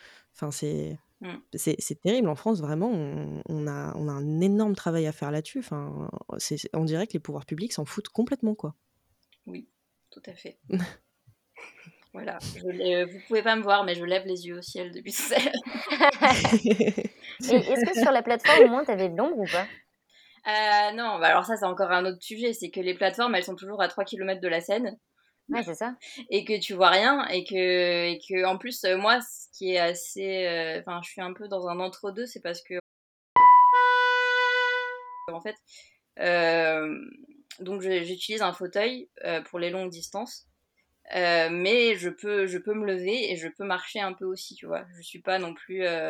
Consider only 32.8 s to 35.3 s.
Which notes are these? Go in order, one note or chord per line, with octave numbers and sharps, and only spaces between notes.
B5
B4